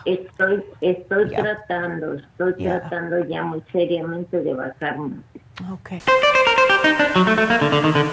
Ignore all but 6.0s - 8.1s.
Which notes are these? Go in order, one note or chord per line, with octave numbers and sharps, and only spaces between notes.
C5
D5
C5
A#4
C5
G4
D#4
D4
F#3
A3
A3
A#3
D3
D3
D#3
D3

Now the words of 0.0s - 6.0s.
Estoy, estoy tratando, estoy tratando ya muy seriamente de bajarme. Okay.